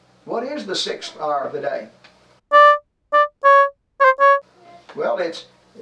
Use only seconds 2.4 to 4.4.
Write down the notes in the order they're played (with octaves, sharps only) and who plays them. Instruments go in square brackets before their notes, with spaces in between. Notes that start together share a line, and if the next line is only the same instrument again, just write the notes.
[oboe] D5
D5
C#5
C#5
C5
C#5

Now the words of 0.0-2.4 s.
What is the sixth hour of the day?